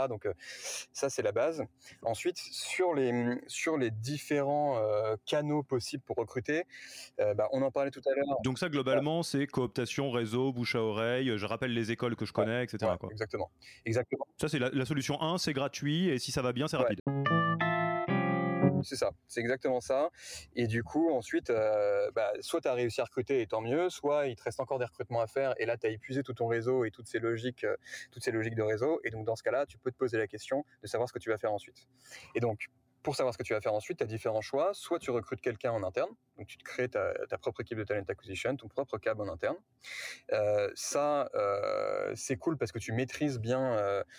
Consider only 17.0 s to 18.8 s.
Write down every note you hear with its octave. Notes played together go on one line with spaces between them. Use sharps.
C#3 G#4
A2 E3 D5
F4 E5 A5
C3 F3 G3 C#4 G4
G2 C#3 F#3